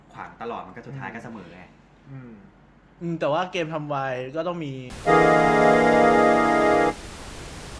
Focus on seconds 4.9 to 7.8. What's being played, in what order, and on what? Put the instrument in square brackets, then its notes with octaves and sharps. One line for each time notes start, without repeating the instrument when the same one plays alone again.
[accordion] D3 E3 A#3 G#4 D#5 F5